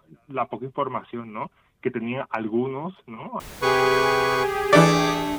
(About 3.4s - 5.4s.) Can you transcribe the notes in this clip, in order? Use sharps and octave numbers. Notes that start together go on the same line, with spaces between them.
C3 G4 G#4 B4 C#6
E3 A3 D4 D5 D6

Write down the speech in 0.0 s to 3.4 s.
la poca información, ¿no? Que tenían algunos, ¿no?